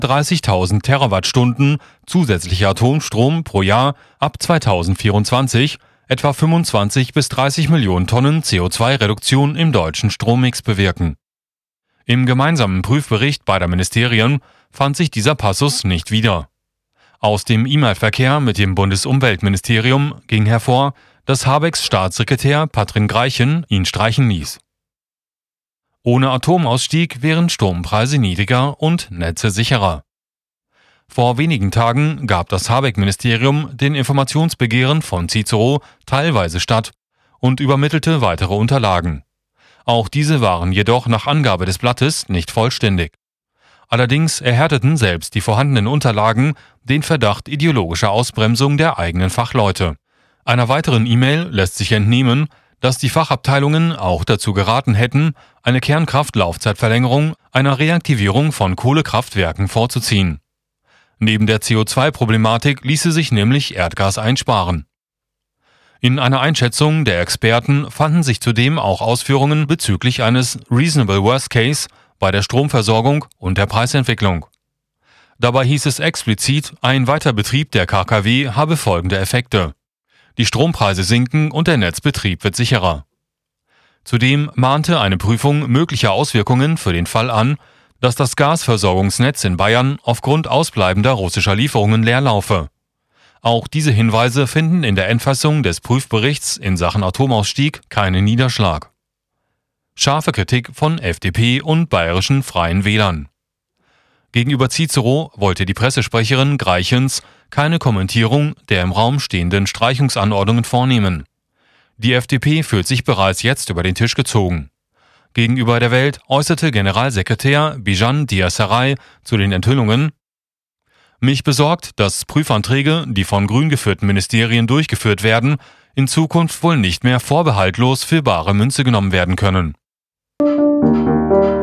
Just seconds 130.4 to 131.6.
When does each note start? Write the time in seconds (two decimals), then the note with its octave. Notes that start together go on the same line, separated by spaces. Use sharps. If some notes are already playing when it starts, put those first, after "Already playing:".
Already playing: D4
130.58 D4
130.82 D#2
131.06 D#2
131.30 G3